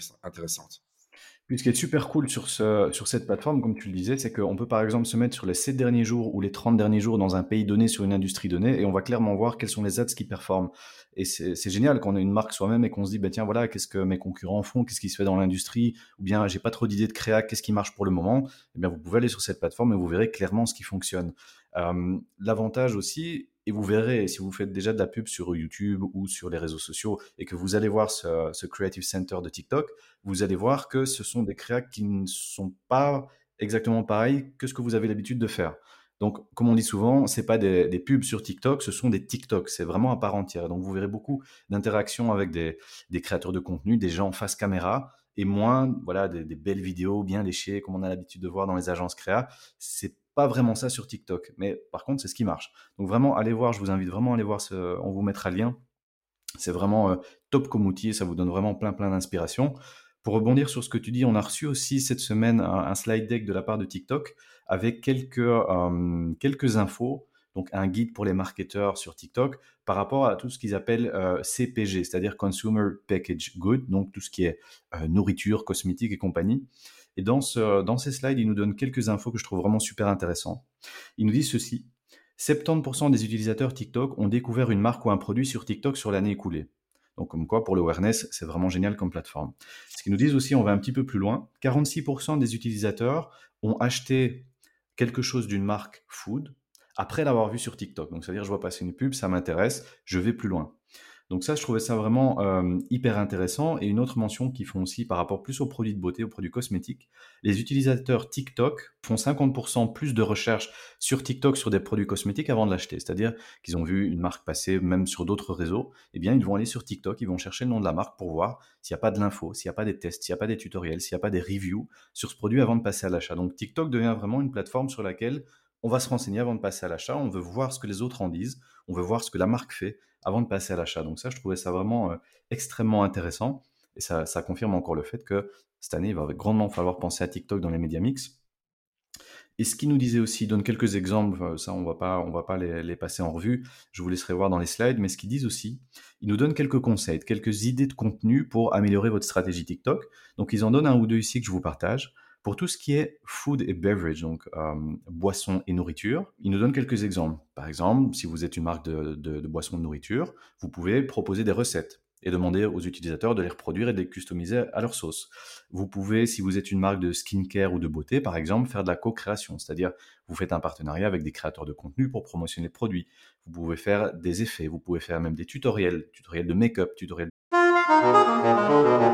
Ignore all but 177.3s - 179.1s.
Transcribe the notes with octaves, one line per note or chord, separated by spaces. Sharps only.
F4
F5
D#4
B2
G#4
A#3
A#2
G#3
D3
B2
A#2